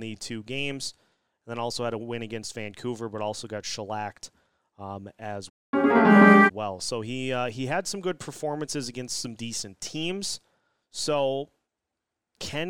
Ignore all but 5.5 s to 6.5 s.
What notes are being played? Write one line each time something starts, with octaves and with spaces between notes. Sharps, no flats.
C#4 G4
C#4 G#4
A#3
A3 G4
G#3 G4
G3
G#3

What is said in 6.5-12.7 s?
well. So he uh, he had some good performances against some decent teams. So can